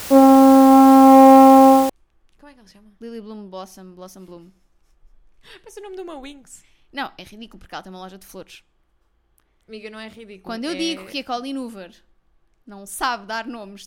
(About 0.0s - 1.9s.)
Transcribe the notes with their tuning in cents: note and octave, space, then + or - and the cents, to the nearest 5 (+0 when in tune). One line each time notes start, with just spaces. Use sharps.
C4 +40